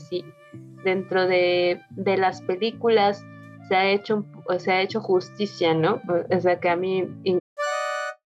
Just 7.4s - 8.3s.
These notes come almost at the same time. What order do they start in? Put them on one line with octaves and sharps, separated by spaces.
D5 F#6 F#5 D#5